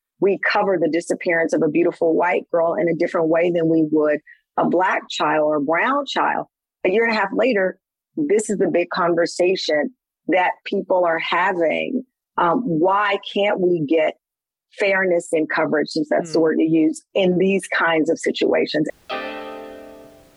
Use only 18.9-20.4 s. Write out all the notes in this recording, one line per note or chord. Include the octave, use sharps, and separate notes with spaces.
A3 C4 D4 G4 D#5 E5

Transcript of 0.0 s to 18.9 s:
we cover the disappearance of a beautiful white girl in a different way than we would a black child or a brown child a year and a half later, this is the big conversation that people are having. Um, why can't we get fairness in coverage, since that's the Hmm. word you use, in these kinds of situations?